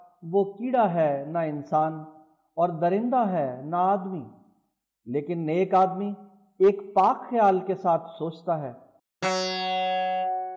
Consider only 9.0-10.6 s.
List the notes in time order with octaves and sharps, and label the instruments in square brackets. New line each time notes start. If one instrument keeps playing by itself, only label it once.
[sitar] F#3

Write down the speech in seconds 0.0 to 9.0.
وہ کیڑا ہے نہ انسان، اور درندہ ہے نہ آدمی۔ لیکن نیک آدمی ایک پاک خیال کے ساتھ سوچتا ہے